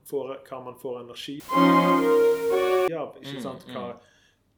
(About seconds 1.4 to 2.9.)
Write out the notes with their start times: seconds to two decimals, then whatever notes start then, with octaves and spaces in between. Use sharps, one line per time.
1.51 F3 C#4 D#4 C6
1.97 A#4
2.50 F#4 C#5 D5